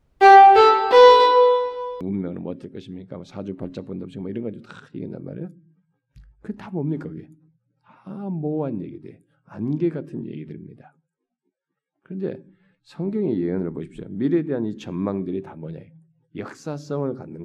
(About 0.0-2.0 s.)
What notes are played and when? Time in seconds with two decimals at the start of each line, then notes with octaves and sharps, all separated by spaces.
0.21 G4
0.55 A4
0.91 B4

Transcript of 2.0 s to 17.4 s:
운명은 뭐 어떨 것입니까? 뭐 사주팔자본도 없이 뭐 이런 가지고 다 얘기한단 말이에요. 그다 뭡니까 그게? 다 모호한 얘기들, 안개 같은 얘기들입니다. 그런데 성경의 예언을 보십시오. 미래에 대한 이 전망들이 다 뭐냐? 역사성을 갖는